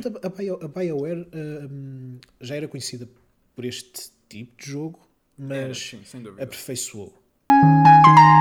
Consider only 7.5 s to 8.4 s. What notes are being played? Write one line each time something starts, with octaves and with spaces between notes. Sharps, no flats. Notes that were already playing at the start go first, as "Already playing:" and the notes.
Already playing: C#4 G#5
D#3
D#3 G#5
D#3 C6
A#5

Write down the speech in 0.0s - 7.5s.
fundo, a, Bio, a BioWare hum, já era conhecida por este tipo de jogo, mas sim, aperfeiçoou.